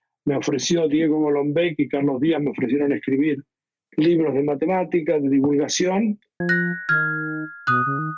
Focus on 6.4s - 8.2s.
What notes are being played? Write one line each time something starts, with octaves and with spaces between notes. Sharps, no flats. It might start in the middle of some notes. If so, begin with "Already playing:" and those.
Already playing: F3 G#6
F#6 A#6
D#3 F6 G#6
B2 D#6 F#6
C#3
D#3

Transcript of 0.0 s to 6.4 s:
me ofreció Diego Golombek y Carlos Díaz, me ofrecieron escribir libros de matemáticas, de divulgación,